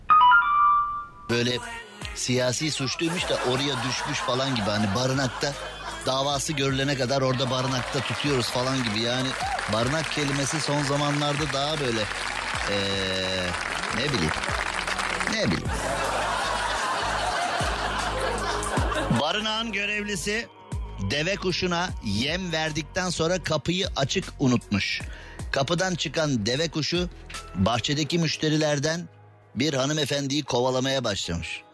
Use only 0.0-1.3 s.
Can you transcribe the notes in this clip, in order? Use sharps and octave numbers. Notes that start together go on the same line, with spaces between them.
D#6
B5
F6
D6